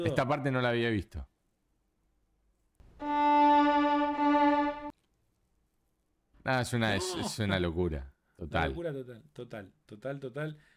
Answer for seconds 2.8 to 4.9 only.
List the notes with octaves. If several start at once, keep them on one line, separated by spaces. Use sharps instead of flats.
D4
D4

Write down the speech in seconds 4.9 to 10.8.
No, es una, es, es una locura. Una Total. locura total, total, total, total.